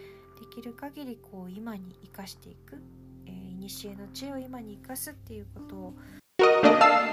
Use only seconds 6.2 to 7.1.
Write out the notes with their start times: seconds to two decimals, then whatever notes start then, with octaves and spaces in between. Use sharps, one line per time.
6.39 F#4 A#4 D#5
6.63 A3 A#3 D4 D5 D#5
6.81 F5 A5 E6 C7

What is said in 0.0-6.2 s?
できる限りこう今に生かしていくえー、の知恵を今に生かすっていうことを